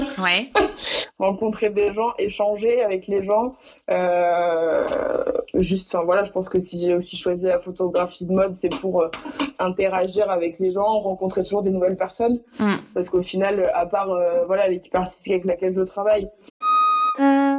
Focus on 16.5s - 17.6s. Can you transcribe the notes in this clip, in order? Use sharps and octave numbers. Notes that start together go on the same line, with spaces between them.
D#6
C#4